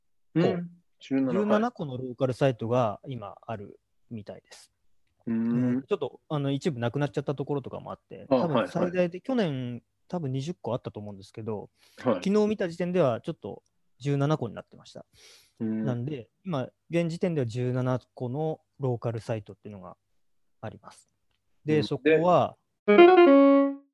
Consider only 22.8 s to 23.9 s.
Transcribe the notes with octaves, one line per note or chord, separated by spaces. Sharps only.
G#3
F4
F#4
F4
C#4